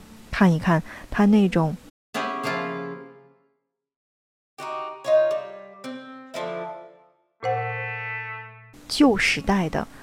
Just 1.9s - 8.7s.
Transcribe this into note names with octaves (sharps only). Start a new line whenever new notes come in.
B3 C#4 E4 G4 G#4
C#3 F3 A#3 E4 F4
D#4 E4 F#4 G4
D#4 F4 C#5
G3
C4
D3 F3 A#3 E4
A#2 A3 C5 F#5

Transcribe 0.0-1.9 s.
看一看它那种